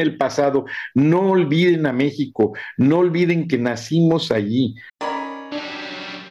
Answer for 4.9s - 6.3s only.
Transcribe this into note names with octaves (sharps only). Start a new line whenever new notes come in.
D#3 C#4 D5 A#5 B5
F#3 G3 D4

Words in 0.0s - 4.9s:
el pasado. No olviden a México, no olviden que nacimos allí,